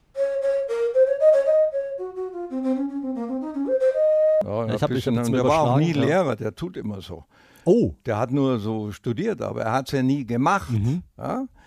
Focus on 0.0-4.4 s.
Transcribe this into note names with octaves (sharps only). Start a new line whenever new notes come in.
C#5
C#5
A#4
C5
C#5
D#5
C#5
D#5
C#5
F#4
F#4
F4
C4
C4
C#4
C#4
C4
A#3
C4
D#4
C#4
C5
C5
D#5